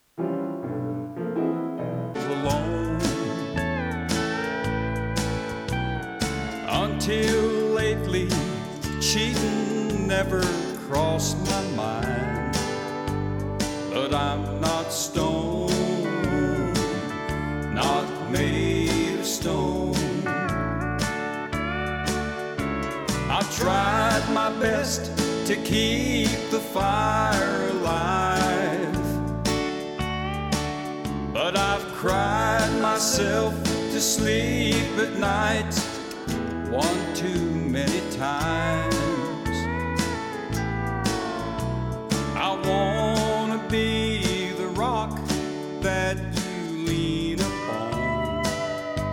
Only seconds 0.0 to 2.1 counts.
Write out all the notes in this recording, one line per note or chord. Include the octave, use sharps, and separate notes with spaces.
E3 F3 G3 C#4 F4
B1 G2 A3
F3 A3 A#3
E3 C4 E4 F#4 G#4 D#5
B1 E2 D5 D#5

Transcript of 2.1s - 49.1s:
alone. Until lately, cheating never crossed my mind. But I'm not stone not made of stone. I tried my best to keep the fire alive, myself to sleep at night one too many times. I wanna be the rock that you lean upon,